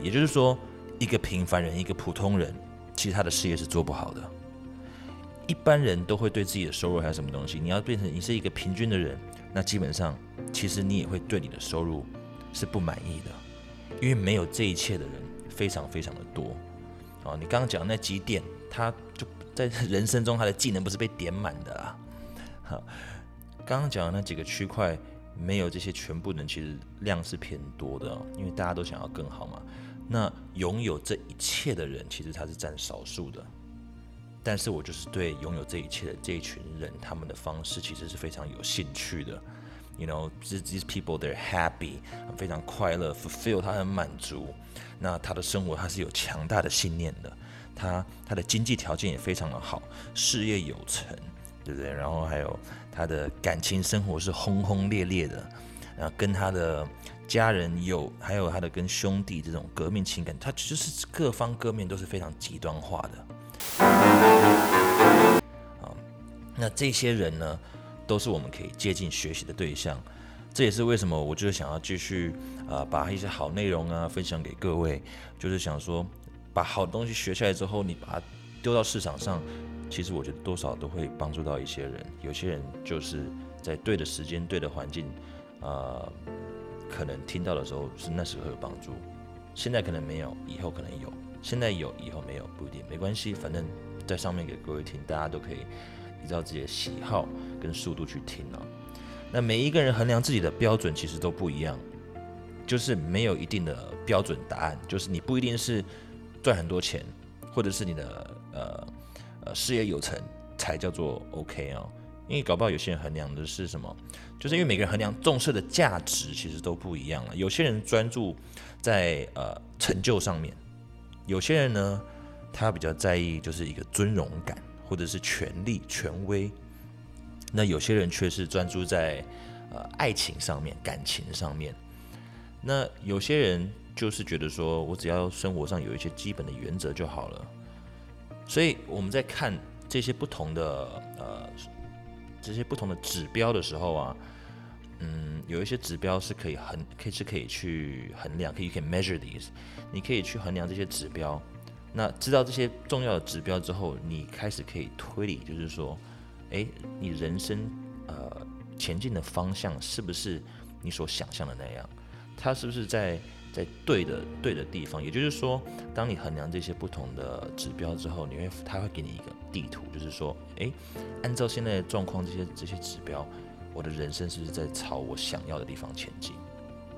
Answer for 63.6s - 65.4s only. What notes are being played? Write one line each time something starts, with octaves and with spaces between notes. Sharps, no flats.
F2 A#2 G3 B3
G#2
A2
G#2
F#2
A2
G#2 C3 F3 A#3
A2